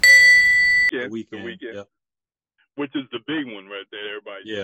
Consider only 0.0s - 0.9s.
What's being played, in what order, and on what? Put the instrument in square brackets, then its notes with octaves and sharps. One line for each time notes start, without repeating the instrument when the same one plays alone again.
[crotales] B6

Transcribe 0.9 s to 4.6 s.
The Weeknd. The Weeknd. Yep. Which is the big one right there. Everybody's yeah.